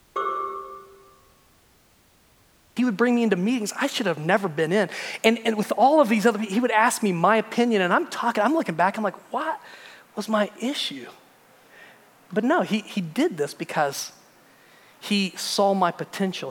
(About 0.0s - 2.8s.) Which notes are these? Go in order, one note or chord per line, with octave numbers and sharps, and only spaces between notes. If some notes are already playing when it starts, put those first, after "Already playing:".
G4 C5 D6 E6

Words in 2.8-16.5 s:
He would bring me into meetings I should have never been in. And, and with all of these other people, he would ask me my opinion. And I'm talking, I'm looking back, I'm like, what was my issue? But no, he, he did this because he saw my potential.